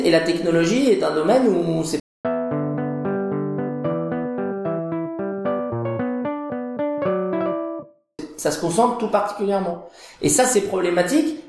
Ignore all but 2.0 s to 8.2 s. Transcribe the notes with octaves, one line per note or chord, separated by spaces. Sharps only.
B3 E5
D3
B3
G3
D3
B3
E3 D5
B3
G3
E3 E5
E4
G3
B3 D5
A#2
C#5
B3
D4 D5
B3
D4
C#5
F#3 D5
E4
E5
D5